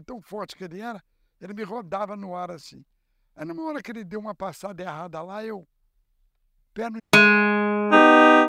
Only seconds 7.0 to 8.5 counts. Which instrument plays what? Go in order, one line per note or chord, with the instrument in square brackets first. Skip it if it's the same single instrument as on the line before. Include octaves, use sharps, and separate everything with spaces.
[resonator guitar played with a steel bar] G#3
[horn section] B3 D#4 G4